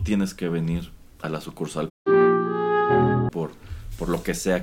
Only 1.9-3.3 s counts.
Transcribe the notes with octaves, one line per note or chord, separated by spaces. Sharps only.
A#2 F3 A#3 G4
G#4
E1 E2 B2 G#3 C#4